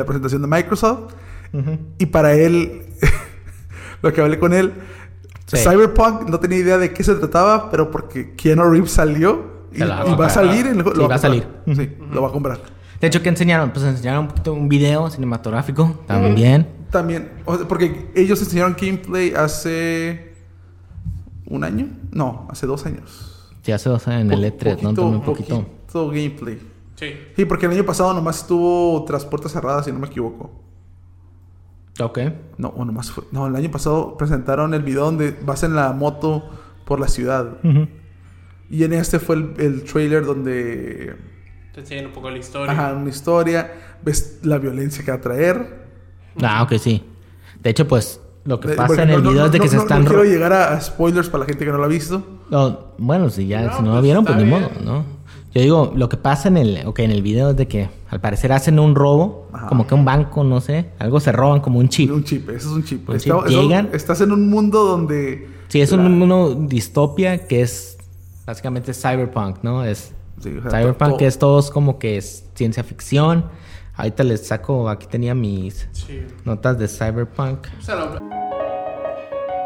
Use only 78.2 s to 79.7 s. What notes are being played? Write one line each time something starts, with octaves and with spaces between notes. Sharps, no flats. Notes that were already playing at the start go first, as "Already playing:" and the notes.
Already playing: G#3 D#4
F#5
C#5
D#5
F#5
D#5
C#5
D#5
C#5
F#5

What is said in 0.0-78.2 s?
presentación de Microsoft. Y para él, lo que hablé con él, Sí. Cyberpunk no tenía idea de qué se trataba, pero porque Keanu Reeves salió y, va a y va a comprar. salir, en el juego, Sí, lo va a comprar. salir. Sí, lo va a comprar. De hecho, ¿qué enseñaron? Pues enseñaron un, poquito, un video cinematográfico también. También, o sea, porque ellos enseñaron gameplay hace un año, no, hace dos años. Sí, hace dos años en el Po- E3, ¿no? Tomé un poquito. poquito gameplay. Sí. Sí, porque el año pasado nomás estuvo tras puertas cerradas, si no me equivoco. Ok. No, o nomás fue. No, el año pasado presentaron el video donde vas en la moto por la ciudad. Ujú. Y en este fue el, el trailer donde. Te enseñan un poco la historia. Ajá, una historia. Ves la violencia que va a traer. Ah, ok, sí. De hecho, pues, lo que pasa porque en el no- video no- es de que no- se están... No quiero ro- llegar a, spoilers para la gente que no lo ha visto. No, bueno, si ya, No, si no lo pues, vieron, pues ni bien. modo, ¿no? Yo digo, lo que pasa en el, okay, en el video es de que al parecer hacen un robo, Ajá. como que un banco, no sé, algo se roban como un chip. Un chip, eso es un chip. Un Está- chip. eso- Llegan. estás en un mundo donde. Sí, es la- un mundo distopia que es básicamente cyberpunk, ¿no? Es Sí, o sea, cyberpunk que es todos como que es ciencia ficción. Ahorita les saco, aquí tenía mis Sí. notas de cyberpunk. Pues a lo,